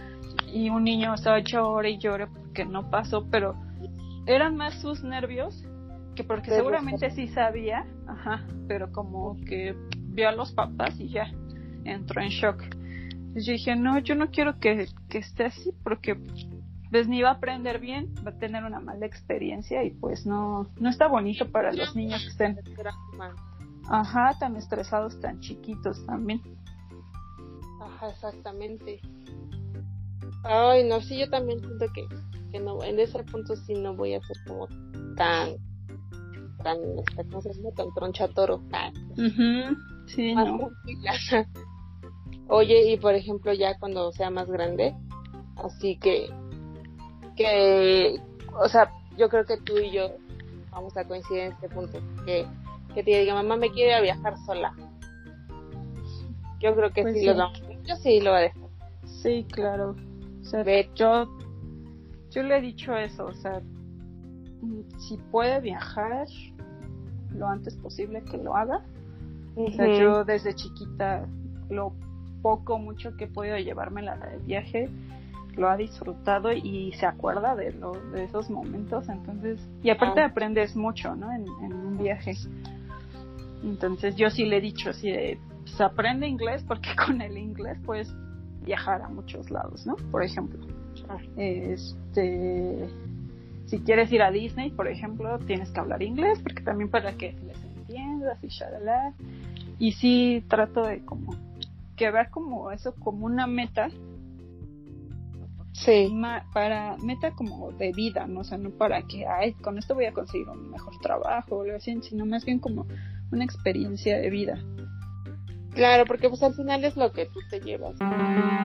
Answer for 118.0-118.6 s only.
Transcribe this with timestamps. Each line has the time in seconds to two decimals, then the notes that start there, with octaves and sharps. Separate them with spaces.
118.01 G3
118.11 G#3
118.19 G3
118.37 G#3